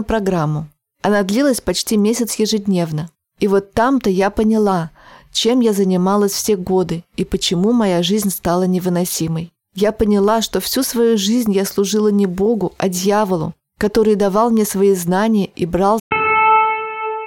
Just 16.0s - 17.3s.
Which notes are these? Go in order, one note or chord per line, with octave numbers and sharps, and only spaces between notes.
A4